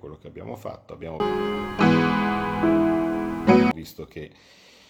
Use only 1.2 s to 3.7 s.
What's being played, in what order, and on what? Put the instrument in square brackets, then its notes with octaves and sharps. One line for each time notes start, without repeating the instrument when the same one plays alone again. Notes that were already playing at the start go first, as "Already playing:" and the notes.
Already playing: [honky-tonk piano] G#2 F#3 [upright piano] G#4
[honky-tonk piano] G#2 E3 B3
[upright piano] E4
[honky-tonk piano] A2 F#3 B3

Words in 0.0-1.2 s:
quello che abbiamo fatto. Abbiamo